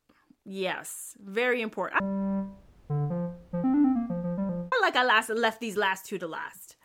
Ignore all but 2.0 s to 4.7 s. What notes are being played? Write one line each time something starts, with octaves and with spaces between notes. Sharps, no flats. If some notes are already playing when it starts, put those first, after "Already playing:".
Already playing: G3
D3
F3
F3
C4
D4
C4
A#3
F3
F3
G3
F3